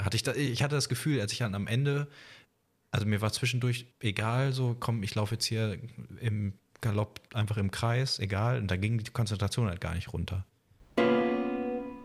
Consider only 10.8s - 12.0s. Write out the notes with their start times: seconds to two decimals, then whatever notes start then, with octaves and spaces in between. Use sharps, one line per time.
10.97 A#3 B3 C#4 F4 B4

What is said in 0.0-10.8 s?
Hatte ich, da, ich hatte das Gefühl, als ich dann am Ende, also mir war zwischendurch egal, so komm, ich laufe jetzt hier im Galopp einfach im Kreis, egal, und da ging die Konzentration halt gar nicht runter.